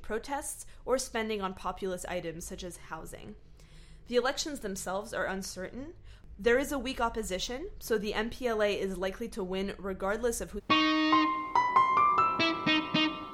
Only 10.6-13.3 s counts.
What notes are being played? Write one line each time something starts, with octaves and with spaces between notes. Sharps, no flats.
D#4 C#6
C6
B5
C6
D6
E6
E4
D#4
D#4